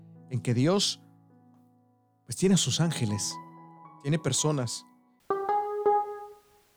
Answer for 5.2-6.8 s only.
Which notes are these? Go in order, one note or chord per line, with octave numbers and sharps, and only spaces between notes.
G4
G#4
G#4